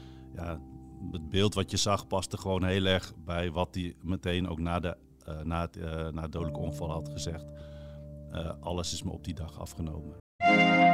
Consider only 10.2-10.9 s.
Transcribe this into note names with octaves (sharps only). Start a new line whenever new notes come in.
F3 G#3 C4 D#4 F5